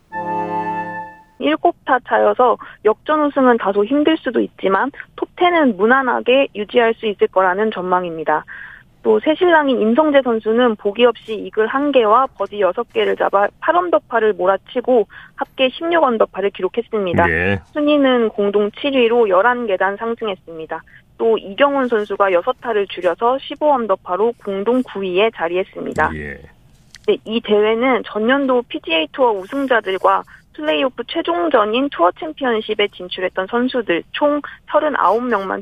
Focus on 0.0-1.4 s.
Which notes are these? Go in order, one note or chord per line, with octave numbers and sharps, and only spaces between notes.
G#2 F3 A5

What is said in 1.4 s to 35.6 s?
7타 차여서 역전 우승은 다소 힘들 수도 있지만 톱10은 무난하게 유지할 수 있을 거라는 전망입니다. 또 새신랑인 임성재 선수는 보기 없이 이글 1개와 버디 6개를 잡아 8언더파를 몰아치고 합계 16언더파를 기록했습니다. 네. 순위는 공동 7위로 11계단 상승했습니다. 또 이경훈 선수가 6타를 줄여서 15언더파로 공동 9위에 자리했습니다. 예. 네, 이 대회는 전년도 PGA 투어 우승자들과 플레이오프 최종전인 투어 챔피언십에 진출했던 선수들 총 39명만